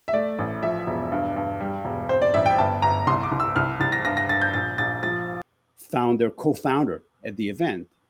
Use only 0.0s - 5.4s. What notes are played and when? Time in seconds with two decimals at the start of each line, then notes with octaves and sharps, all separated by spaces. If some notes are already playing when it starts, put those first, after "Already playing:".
0.08 E5
0.13 A3 D5
0.38 A1
0.63 F3 E5
0.87 E1
1.12 G2
1.36 G2
1.60 G3
1.85 E1
2.09 C4 C5
2.22 D5
2.34 A1 E5
2.46 G5
2.58 G1 A5
2.82 G1 A#5
3.07 C2 C6
3.23 D6
3.32 C2
3.40 E6
3.56 C2 F6
3.80 C2 A6
3.92 A#6
4.05 G2 A#6
4.17 A#6
4.29 G2 A6
4.42 G6
4.54 A#1 A6
4.78 A#1 A6
5.03 F3 A6